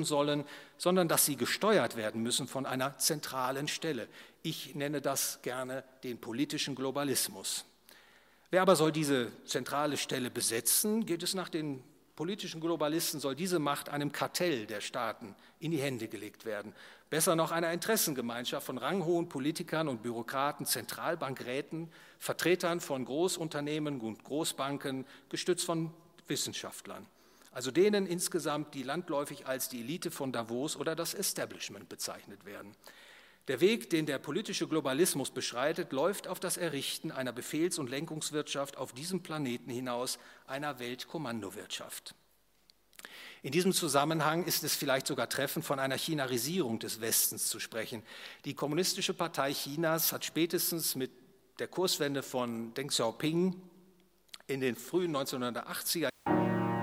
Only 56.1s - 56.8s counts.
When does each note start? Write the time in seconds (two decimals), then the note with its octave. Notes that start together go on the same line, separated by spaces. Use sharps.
56.26 A#2 D#3 F#3